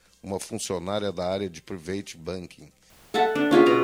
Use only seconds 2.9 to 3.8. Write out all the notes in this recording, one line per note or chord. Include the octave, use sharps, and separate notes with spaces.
A4 E5 F#5 A5
D4
C#4 F4 G#4 E5
B2 A#5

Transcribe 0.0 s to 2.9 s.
uma funcionária da área de private banking,